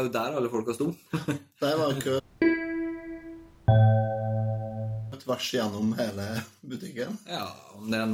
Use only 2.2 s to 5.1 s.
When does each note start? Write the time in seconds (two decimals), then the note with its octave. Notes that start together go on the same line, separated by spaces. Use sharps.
2.42 E4
3.68 A2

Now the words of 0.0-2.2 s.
jo der alle folka sto. Der var kø